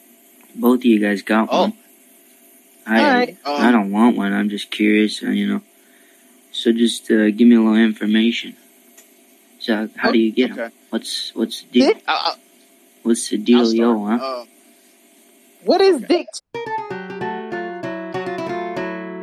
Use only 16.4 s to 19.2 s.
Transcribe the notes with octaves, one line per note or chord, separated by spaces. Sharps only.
A#4
A4
G#4
F#3 G4
G4
A3 F#4
F#3 F4
F#3 E4
F#3 F#4
F4
E4
A3 F4
F#3 E4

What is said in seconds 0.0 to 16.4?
Both of you guys got Oh. one. I Alright, um, I don't want one. I'm just curious, uh, you know. So just uh, give me a little information. So how do you get them? What's what's the deal? I, What's the deal, yo? Huh? Uh, What is dick?